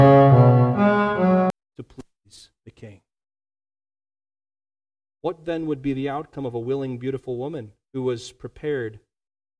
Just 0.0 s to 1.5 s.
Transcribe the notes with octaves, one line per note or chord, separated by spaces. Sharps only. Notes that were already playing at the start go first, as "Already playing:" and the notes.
Already playing: C#3
B2
G#3
F#3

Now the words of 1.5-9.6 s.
to please the king. What then would be the outcome of a willing, beautiful woman who was prepared,